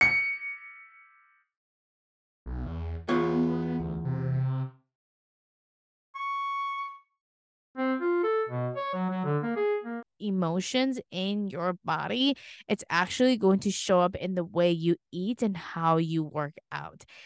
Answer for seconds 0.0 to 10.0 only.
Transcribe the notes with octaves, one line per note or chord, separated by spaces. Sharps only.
C#7
B1
E2
E2 B3 F4 C#5
D2
C3
C#6
C4
F4
A4
B2
C#5
F#3
F#3
D3
A#3
G#4
A#3